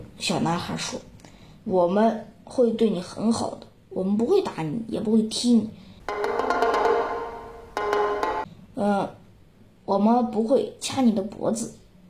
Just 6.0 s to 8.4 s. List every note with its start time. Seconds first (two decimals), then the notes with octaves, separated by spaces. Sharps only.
6.08 G#3
6.24 A#3
6.39 C4
6.50 F4
6.62 A#3
6.74 G#3
6.85 A#3
7.77 G#3
7.93 G#3
8.23 F3